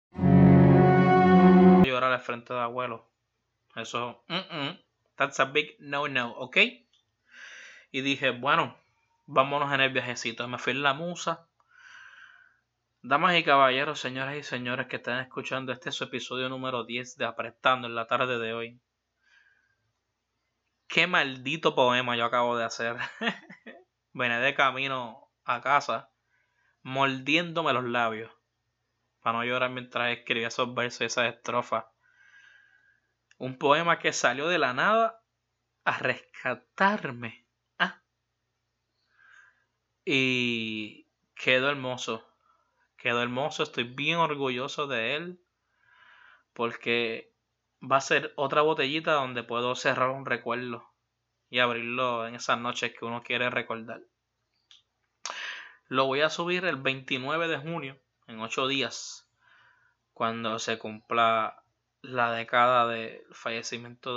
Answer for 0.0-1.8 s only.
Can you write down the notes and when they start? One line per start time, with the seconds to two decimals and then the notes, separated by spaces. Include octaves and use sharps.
0.16 F2 C#3 F#3
0.70 F#4
1.24 F#2 F3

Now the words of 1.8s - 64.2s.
llorar al frente de abuelo. Eso, that's a big no no, ¿ok? Y dije, bueno, vámonos en el viajecito. Me fui en la musa. Damas y caballeros, señoras y señores que están escuchando, este es su episodio número 10 de Apretando en la tarde de hoy. Qué maldito poema yo acabo de hacer. Vene de camino a casa, mordiéndome los labios para no llorar mientras escribía esos versos y esas estrofas. Un poema que salió de la nada a rescatarme. Ah. Y quedó hermoso. Quedó hermoso, estoy bien orgulloso de él. Porque va a ser otra botellita donde puedo cerrar un recuerdo y abrirlo en esas noches que uno quiere recordar. Lo voy a subir el 29 de junio en ocho días, cuando se cumpla la década del fallecimiento